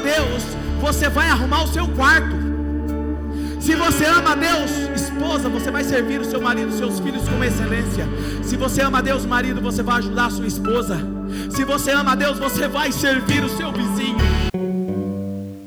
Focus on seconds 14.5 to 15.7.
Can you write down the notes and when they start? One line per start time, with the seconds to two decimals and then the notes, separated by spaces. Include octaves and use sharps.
14.54 F#3
14.88 G2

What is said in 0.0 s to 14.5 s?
Deus, você vai arrumar o seu quarto. Se você ama a Deus, esposa, você vai servir o seu marido, seus filhos com excelência. Se você ama a Deus, marido, você vai ajudar a sua esposa. Se você ama a Deus, você vai servir o seu vizinho.